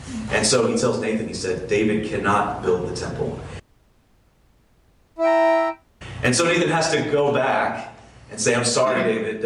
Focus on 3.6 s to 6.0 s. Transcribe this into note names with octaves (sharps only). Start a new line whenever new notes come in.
E4 E5 G5 A#5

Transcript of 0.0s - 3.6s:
And so he tells Nathan, he said, David cannot build the temple.